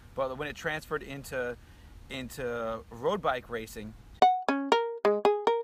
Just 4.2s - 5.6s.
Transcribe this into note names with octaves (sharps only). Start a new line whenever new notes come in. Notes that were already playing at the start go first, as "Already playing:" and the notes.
F#5
C#4
A#4
G#3
G#4
A#4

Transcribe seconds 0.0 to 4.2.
But when it transferred into into road bike racing,